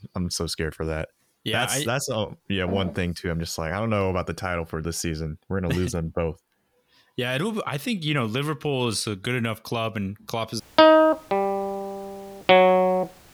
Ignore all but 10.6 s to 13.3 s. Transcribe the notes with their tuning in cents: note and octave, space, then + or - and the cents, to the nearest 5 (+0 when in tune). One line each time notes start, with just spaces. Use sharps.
D#4 +20
G3 +5
F#3 -5